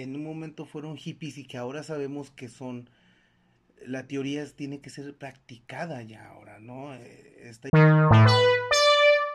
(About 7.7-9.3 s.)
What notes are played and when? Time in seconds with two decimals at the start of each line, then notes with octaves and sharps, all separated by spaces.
7.73 D#3
8.11 A2
8.26 B4
8.71 D5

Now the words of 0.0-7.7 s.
en un momento fueron hippies y que ahora sabemos que son la teoría tiene que ser practicada ya ahora, ¿no? Eh, esta